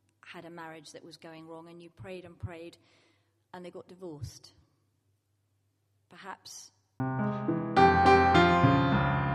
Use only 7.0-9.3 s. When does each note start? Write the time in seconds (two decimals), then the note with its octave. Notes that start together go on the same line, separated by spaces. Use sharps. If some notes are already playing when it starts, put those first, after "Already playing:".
Already playing: C3
7.19 G#3
7.48 E3
7.77 F2 G4
8.05 C4 G4
8.34 F3 F4
8.63 C#3
8.92 C#2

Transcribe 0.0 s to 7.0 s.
had a marriage that was going wrong and you prayed and prayed and they got divorced. Perhaps